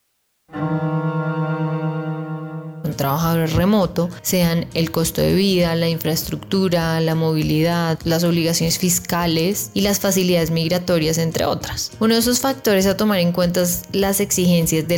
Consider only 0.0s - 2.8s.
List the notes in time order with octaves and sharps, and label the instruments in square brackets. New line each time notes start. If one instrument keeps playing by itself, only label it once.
[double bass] D#3 E3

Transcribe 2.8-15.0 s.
un trabajador remoto sean el costo de vida, la infraestructura, la movilidad, las obligaciones fiscales y las facilidades migratorias, entre otras. Uno de esos factores a tomar en cuenta es las exigencias de